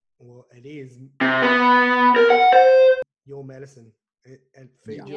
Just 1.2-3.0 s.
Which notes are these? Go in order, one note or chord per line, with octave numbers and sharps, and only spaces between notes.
C3
B3
A#4
F#5
C5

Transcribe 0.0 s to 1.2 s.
well, it is